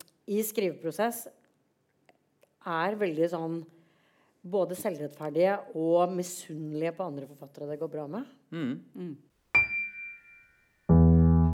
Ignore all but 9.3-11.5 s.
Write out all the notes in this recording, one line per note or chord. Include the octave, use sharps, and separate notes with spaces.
D7
E2